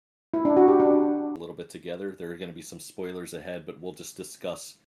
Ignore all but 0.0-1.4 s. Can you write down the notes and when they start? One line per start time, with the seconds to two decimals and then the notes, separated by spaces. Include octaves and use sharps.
0.34 E4
0.45 D4
0.57 F#4
0.68 G4
0.80 D4